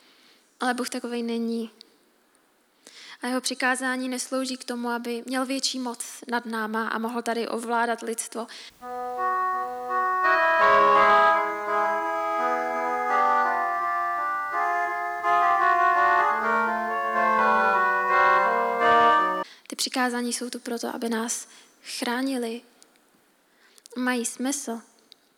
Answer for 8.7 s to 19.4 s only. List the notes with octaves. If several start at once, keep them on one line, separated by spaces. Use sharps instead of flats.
B3
F#4
B3
F#4
E4 D#5
G#3 C#5
E4 G#4
G#3
E4 G#4
E4
B3
B3
D4 G4
F4
F4
D4
F4 G#4
F4
F4 G#4
G4
F4 F#4
F#4
D4 F#4
G#4
A3
A#4
F4
C#5
A3
C5
G3 B4
F#4
G3 C5
A#3
D#4 D5
F#3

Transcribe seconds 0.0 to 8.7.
Ale Bůh takovej není. A jeho přikázání neslouží k tomu, aby měl větší moc nad náma a mohl tady ovládat lidstvo.